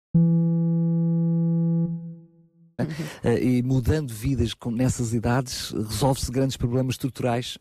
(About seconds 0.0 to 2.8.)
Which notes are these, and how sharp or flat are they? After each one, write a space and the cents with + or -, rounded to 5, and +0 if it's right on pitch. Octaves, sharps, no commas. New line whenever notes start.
E3 +20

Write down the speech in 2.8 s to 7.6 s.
é? Eh, e mudando vidas com- nessas idades, resolve-se grandes problemas estruturais